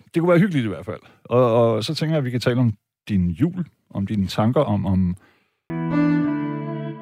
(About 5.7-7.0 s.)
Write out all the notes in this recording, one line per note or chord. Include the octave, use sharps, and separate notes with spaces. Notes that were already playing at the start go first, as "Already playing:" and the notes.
Already playing: E3 B3 E4
D4
D3 A3 E4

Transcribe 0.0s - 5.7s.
Det kunne være hyggeligt i hvert fald. Og, og så tænker jeg, at vi kan tale om din jul, om dine tanker om, om